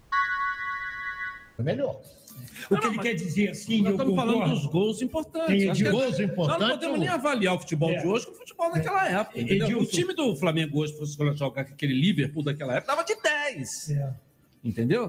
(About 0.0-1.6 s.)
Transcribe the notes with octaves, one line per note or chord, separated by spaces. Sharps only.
C#6 F#6 G#6 A#6 B6